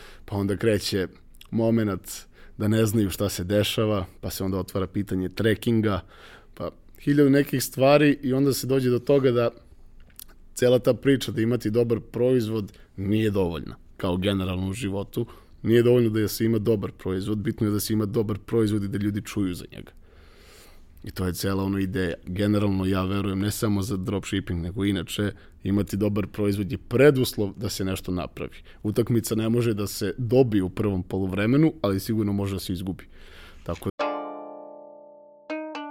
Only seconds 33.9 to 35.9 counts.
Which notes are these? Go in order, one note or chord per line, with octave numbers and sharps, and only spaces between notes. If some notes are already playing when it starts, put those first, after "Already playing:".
D3 F3 G#3 D5
D#4
D4